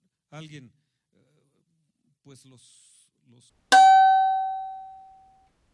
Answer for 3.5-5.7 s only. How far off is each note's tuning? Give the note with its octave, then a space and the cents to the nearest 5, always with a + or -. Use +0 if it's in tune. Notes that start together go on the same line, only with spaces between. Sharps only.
G5 -40